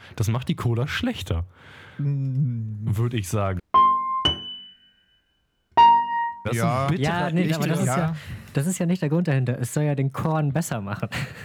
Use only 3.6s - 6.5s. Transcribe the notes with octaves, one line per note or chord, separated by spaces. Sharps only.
C6
F#7
A#5